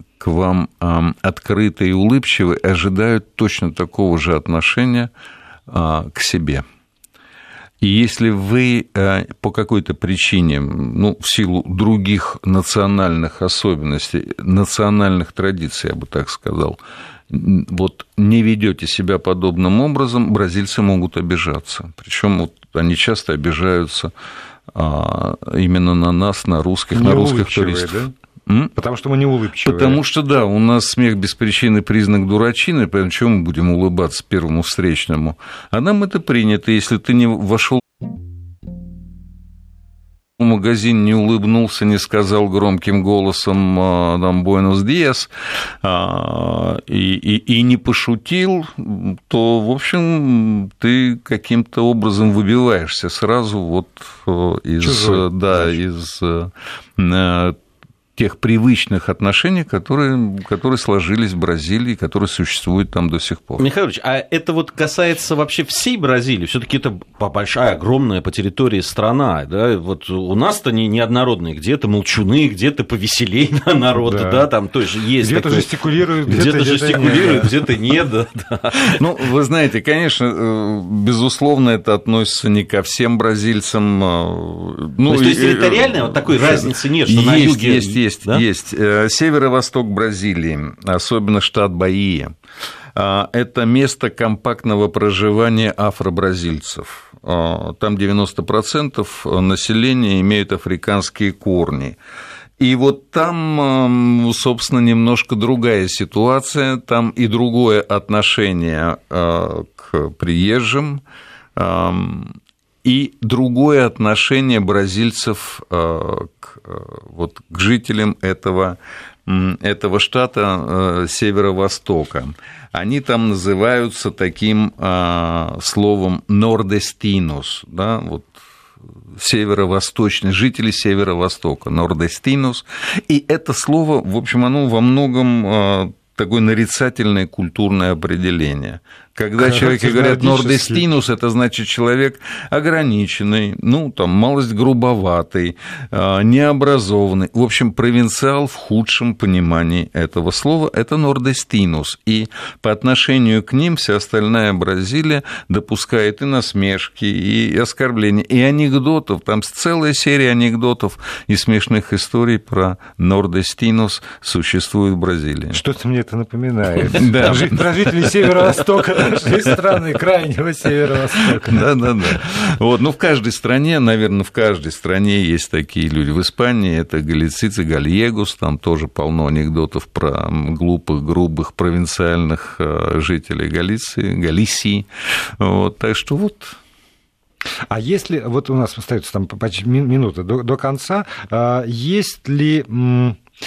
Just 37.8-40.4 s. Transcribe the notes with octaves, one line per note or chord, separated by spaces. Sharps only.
B2 F3 G#3 A#3
F2
D#1 F3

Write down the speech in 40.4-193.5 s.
в магазин, не улыбнулся, не сказал громким голосом там «Буэнос Диас» и, и, и не пошутил, то, в общем, ты каким-то образом выбиваешься сразу вот э, из, Чужой, да, из э, тех привычных отношений, которые, которые сложились в Бразилии, которые существуют там до сих пор. Михайлович, а это вот касается вообще всей Бразилии? все таки это большая, огромная по территории страна. Да? Вот у нас-то не неоднородные, где-то молчуны, где-то повеселей народ, да. да, там тоже есть. Где-то такой... жестикулируют, где-то, где жестикулируют, где-то нет. Да. Ну, вы знаете, конечно, э, безусловно, это относится не ко всем бразильцам. Э, ну, то есть, территориально вот такой разницы нет, что на юге есть, есть есть, да? есть. Э, северо-восток Бразилии, особенно штат Баия, э, это место компактного проживания афро-бразильцев. Э, там 90% населения имеют африканские корни. И вот там, собственно, немножко другая ситуация, там и другое отношение к приезжим, и другое отношение бразильцев э, к, э, вот, к жителям этого, этого штата э, северо-востока. Они там называются таким словом «нордестинус», да, вот северо-восточный, жители северо-востока, нордестинус. И это слово, в общем, оно во многом такое нарицательное культурное определение. Когда человеки говорят нордестинус, это значит человек ограниченный, ну, там, малость грубоватый, а, необразованный. В общем, провинциал в худшем понимании этого слова– это нордестинус. И по отношению к ним вся остальная Бразилия допускает и насмешки, и оскорбления, и анекдотов. Там целая серия анекдотов и смешных историй про нордестинус существует в Бразилии. Что-то мне это напоминает. Да. Про жителей Северо-Востока нашей страны, крайнего северо-востока. Да, да, да. Вот, ну, в каждой стране, наверное, в каждой стране есть такие люди. В Испании это галицийцы, гальегус, там тоже полно анекдотов про глупых, грубых, провинциальных э, жителей Галиции, Галисии. Вот, так что вот а если, вот у нас остается там почти минута до, до конца, а есть ли,